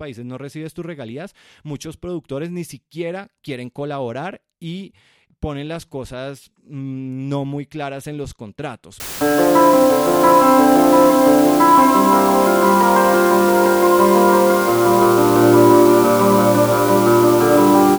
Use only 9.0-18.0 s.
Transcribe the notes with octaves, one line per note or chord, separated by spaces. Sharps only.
D3
F3
E4
C4
D3
F3
E4
C4
D3
F3
E4
C4
D3
F3
E4
C4
G3
A#3
C5
F4
G3
A#3
C5
F4
G3
A#3
C5
F4
G3
A#3
C5
F4
A#2
G3
A#2
D4
A#2
G3
A#2
D4
A#2
G3
A#2
D4
A#2
G3
A#2
D4
D3
G3
G4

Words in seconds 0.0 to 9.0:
países no recibes tus regalías, muchos productores ni siquiera quieren colaborar y ponen las cosas mm, no muy claras en los contratos.